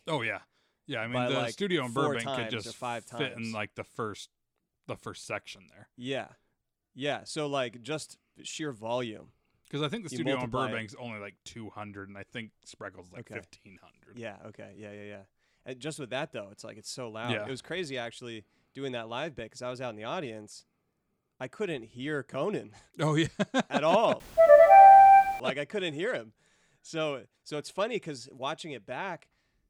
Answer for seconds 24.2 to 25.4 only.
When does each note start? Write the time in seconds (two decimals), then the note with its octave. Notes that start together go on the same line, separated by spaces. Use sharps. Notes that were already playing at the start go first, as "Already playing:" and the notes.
24.38 E5
24.48 D5
24.58 E5
24.69 G5